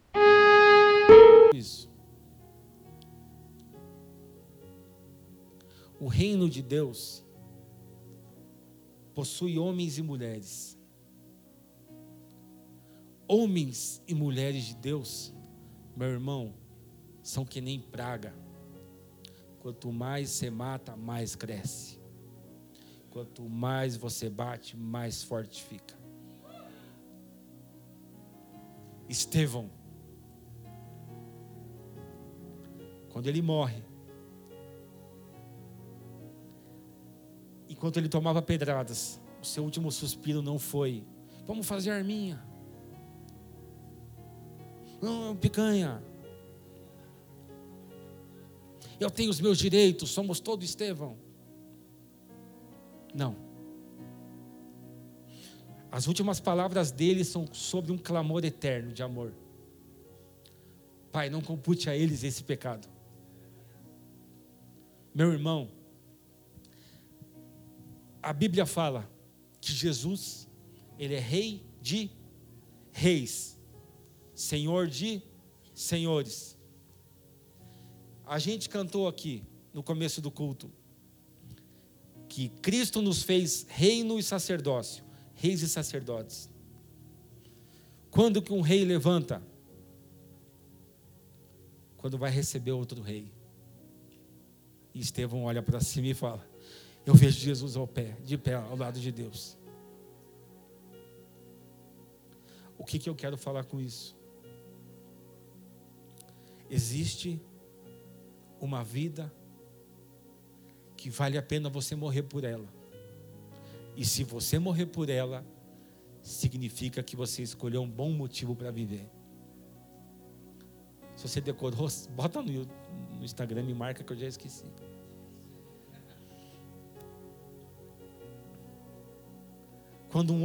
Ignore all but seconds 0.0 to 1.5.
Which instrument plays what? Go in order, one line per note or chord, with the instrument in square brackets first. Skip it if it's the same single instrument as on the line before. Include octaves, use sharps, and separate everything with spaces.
[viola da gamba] G#4
[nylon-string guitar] A4 A#4